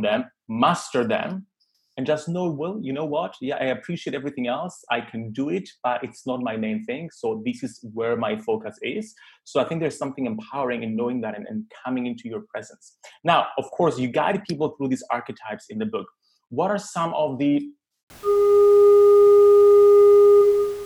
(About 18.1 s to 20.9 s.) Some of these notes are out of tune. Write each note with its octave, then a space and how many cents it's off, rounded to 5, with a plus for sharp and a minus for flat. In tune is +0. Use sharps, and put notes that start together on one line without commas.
G#4 -30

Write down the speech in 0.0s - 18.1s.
them, master them, and just know, well, you know what? Yeah, I appreciate everything else. I can do it, but it's not my main thing. So this is where my focus is. So I think there's something empowering in knowing that and, and coming into your presence. Now, of course, you guide people through these archetypes in the book. What are some of the